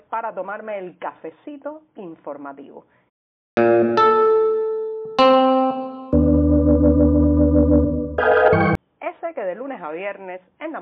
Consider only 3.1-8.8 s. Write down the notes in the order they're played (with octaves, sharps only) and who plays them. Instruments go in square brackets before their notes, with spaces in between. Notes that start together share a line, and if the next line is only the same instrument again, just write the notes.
[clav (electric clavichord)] A#2
A4
C4
[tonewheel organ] D#2 B3 D4
A4 B4 D#5 F5 G5 G#5
G2 E3 G5 C#6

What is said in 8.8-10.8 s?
Ese que de lunes a viernes, en la